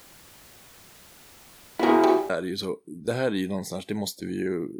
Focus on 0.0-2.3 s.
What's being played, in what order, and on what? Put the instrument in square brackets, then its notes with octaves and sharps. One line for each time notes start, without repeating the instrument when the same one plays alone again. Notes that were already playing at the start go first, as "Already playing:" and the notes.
[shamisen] B3 A#4 [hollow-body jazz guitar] E4 F#4 G#4
[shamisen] G3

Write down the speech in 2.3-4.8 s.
här är ju så, det här är ju någonstans, det måste vi ju